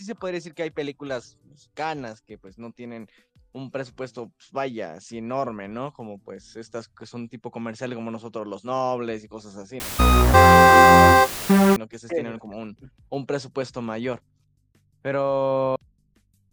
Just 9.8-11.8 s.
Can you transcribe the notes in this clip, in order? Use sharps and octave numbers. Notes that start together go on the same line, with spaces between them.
B1 D#6
F2 G4 C5
G3